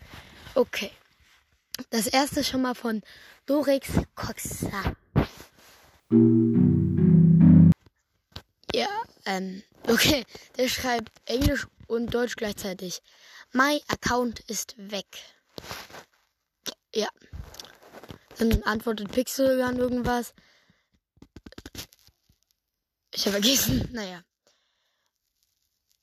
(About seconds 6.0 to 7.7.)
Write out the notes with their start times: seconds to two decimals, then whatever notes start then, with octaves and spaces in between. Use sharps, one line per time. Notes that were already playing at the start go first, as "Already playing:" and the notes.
6.11 A#2 A#3 E4 G4
6.54 F#2 D3 F#3 B3
6.97 E3 G3 B3 F#4
7.40 F#2 E3 G3 B3 D4